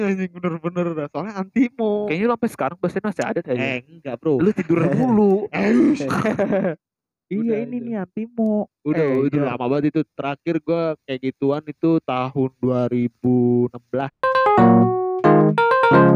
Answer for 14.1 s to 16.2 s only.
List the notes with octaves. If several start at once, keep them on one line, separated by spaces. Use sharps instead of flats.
C5
C5
G#4
A#2 F#3 A#3 F#4
D#3 G#3 F4
A#4
C5
A#4
C#3 F3 G#3 C5